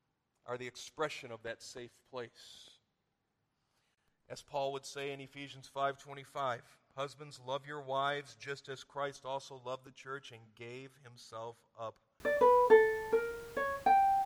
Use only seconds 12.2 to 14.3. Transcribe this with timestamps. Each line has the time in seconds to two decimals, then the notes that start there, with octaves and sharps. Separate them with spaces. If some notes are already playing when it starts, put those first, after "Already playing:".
12.25 D5
12.41 B4
12.70 A4
13.12 A#4
13.57 C#5
13.86 G5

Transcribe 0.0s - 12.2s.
are the expression of that safe place. As Paul would say in Ephesians 5:25, husbands love your wives just as Christ also loved the church and gave himself up